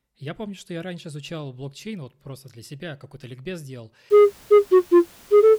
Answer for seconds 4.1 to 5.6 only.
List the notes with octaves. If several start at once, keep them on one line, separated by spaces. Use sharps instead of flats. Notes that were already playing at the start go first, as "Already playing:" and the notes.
G#4
G#4
F#4
F4
G#4
A4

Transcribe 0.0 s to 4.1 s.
Я помню, что я раньше изучал блокчейн, вот просто для себя какой-то ликбез сделал,